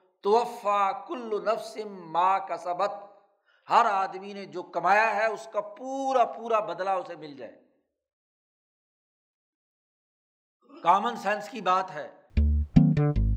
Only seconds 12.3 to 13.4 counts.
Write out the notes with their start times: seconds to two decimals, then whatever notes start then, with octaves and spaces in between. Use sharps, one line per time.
12.37 D2
12.76 D#3 F#3 A#3 C4
12.97 D3
13.16 G#1